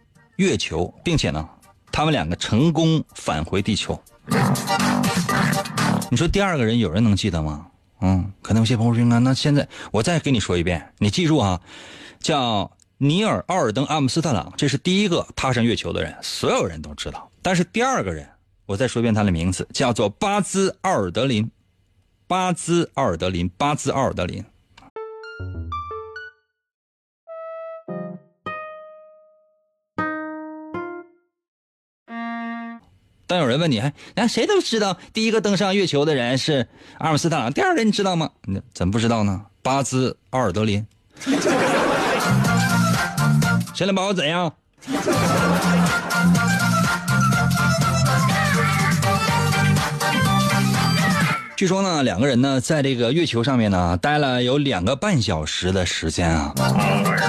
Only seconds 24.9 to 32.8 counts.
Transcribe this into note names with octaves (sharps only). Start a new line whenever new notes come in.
A4
F6
F#2
E2
D6
A4
F#6
E5
D3 F3 G3 D#5
D#5
D#4
F4
A#3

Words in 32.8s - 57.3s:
当有人问你，哎，那谁都知道第一个登上月球的人是阿姆斯特朗，第二个你知道吗？你怎么不知道呢？巴兹·奥尔德林。谁能把我怎样？据说呢，两个人呢，在这个月球上面呢，待了有两个半小时的时间啊。